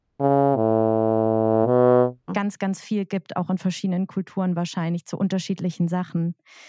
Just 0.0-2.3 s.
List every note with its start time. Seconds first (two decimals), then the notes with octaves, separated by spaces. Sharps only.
0.20 C#3
0.56 A2
1.66 B2